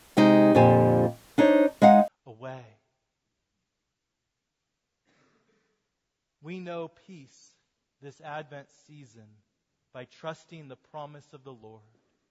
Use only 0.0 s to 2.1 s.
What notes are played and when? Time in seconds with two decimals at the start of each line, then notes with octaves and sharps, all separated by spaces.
0.17 C3 G#3 D#4 G4
0.55 F2 A#2 D3 G4 C5 G#5
1.38 D4 D#4 C5 C#5
1.82 G#3 D#4 F5 F#5